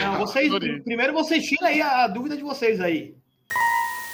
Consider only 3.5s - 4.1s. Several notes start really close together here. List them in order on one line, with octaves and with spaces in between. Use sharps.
A#6 B5 A#5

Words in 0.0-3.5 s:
Não, vocês, primeiro vocês tiram aí a dúvida de vocês aí.